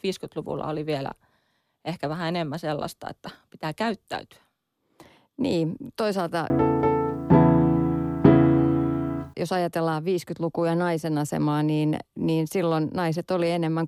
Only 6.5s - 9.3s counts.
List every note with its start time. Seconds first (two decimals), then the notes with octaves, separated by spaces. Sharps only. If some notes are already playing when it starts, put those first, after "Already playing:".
Already playing: E2 C#3 E3 B3 E4
6.59 A4
6.83 A4
7.30 E2 C#3 E3 B3 E4 A5
8.24 E2 C#3 E3 B3 E4